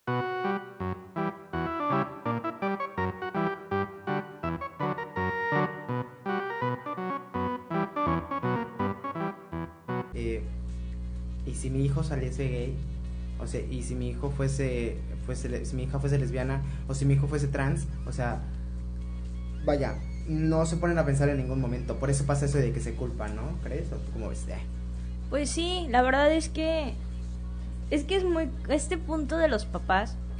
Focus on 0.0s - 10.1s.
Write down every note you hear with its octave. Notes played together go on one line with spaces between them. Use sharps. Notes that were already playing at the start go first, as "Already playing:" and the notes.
B2 F#4
G3
F#2
E3 G3
E2 F#4
E4
D4
C#3 G3 E4
A#2 D4
E4
G3 D5
C#5
F#2 A#4
F#4
E3 G3
G4
G2 G4
D3 G3 F#4
E2 E5
C#5
D3 F#3 B4
A#4
F#2 A#4
D3 F#3
B2
G3 F#4
G4
A#4
B2 B4
D4
F#3
C#4
F#2 B3
E3 G3
D4
E2 C#4
C#4
B2 F#3
A#3
G2 B3
C#4
E3
G3
E2
B2 F#3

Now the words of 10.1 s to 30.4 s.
Eh, y si mi hijo saliese gay, o sea, y si mi hijo fuese, fuese, si mi hija fuese lesbiana, o si mi hijo fuese trans, o sea, vaya, no se ponen a pensar en ningún momento, por eso pasa eso de que se culpan, ¿no? ¿Crees? ¿O tú cómo ves? Eh. Pues sí, la verdad es que es que es muy este punto de los papás